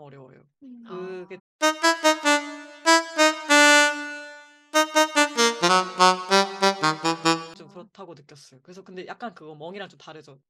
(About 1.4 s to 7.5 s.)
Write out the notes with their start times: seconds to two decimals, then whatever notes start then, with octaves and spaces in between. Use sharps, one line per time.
1.62 D#4
1.84 E4
2.04 D#4
2.25 D4
2.87 E4
3.19 D#4
3.50 D4
4.75 D#4
4.96 D#4
5.16 D4
5.38 A#3
5.63 F3
5.69 F#3
6.00 F#3
6.31 G3
6.62 G3
6.83 D#3
7.04 E3
7.25 E3